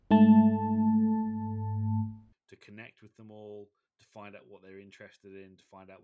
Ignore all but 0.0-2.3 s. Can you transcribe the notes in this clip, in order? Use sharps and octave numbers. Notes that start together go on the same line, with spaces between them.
G#2 A3 A5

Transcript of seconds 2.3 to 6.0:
to connect with them all, to find out what they're interested in, to find out